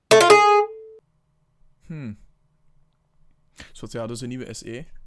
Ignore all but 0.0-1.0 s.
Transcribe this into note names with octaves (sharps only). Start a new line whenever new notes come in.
A3
F4
G#4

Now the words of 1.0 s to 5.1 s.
Hmm. Zoals, ja, dus een nieuwe SE.